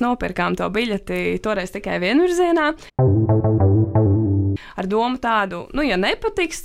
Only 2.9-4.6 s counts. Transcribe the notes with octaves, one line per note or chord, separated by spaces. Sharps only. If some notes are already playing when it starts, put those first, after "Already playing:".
C3
G2
A2
A2
A2
G2
A2
A2
G2
A2
G2